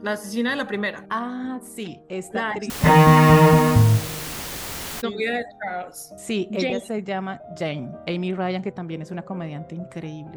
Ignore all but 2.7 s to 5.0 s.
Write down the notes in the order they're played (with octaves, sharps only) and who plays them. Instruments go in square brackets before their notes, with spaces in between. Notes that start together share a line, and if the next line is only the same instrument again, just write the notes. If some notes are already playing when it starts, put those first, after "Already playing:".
[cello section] D#3 [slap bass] E3
[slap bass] B3
E3
B3
A2